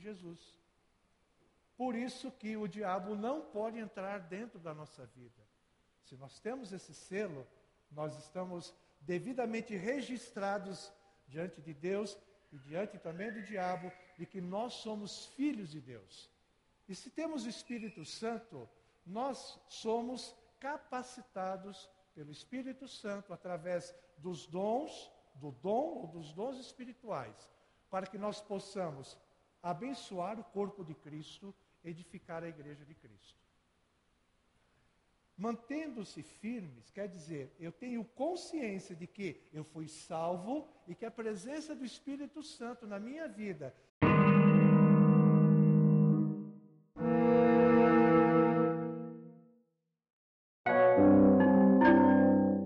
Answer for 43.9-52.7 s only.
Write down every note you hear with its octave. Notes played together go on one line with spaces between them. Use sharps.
D#3 G3 G#3 B3
E3 A#3
B2 C#5 F5 F#5
G2 C4
G3 D#4
G2 E4 D5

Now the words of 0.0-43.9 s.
Jesus. Por isso que o diabo não pode entrar dentro da nossa vida. Se nós temos esse selo, nós estamos devidamente registrados diante de Deus e diante também do diabo de que nós somos filhos de Deus. E se temos o Espírito Santo, nós somos capacitados pelo Espírito Santo através dos dons, do dom ou dos dons espirituais, para que nós possamos abençoar o corpo de Cristo, edificar a igreja de Cristo. Mantendo-se firmes, quer dizer, eu tenho consciência de que eu fui salvo e que a presença do Espírito Santo na minha vida